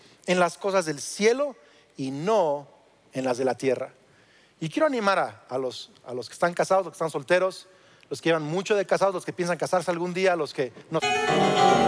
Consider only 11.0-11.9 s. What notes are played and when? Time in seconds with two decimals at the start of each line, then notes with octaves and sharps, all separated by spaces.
11.02 G#4 F#5 G#5
11.15 A4
11.27 C2 D3 D#3 E4 F#4
11.40 G#3 C5
11.55 F#3 G#3 C4 E4 F#4 G4
11.68 D#2 A#2 A#4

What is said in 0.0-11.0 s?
en las cosas del cielo y no en las de la tierra. Y quiero animar a, los, que están casados, los que están solteros, los que llevan mucho de casados, los que piensan casarse algún día, los que no